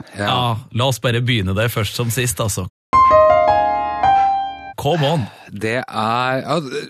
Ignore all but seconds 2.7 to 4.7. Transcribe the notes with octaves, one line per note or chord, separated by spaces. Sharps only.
C6
D#5
F5
G#5
G5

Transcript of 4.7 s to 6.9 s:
Come on! Det er ja,